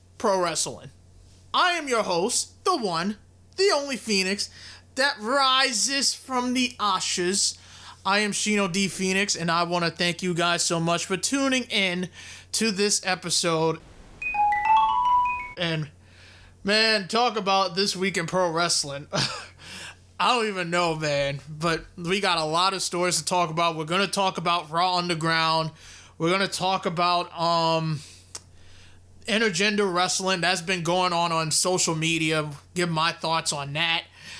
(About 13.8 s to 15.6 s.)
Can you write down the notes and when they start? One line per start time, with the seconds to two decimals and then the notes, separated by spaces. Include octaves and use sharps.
14.22 D#7
14.34 G#5
14.52 B6
14.65 A5
14.77 C#6
14.89 B5
15.05 B5
15.25 D#7
15.40 C#7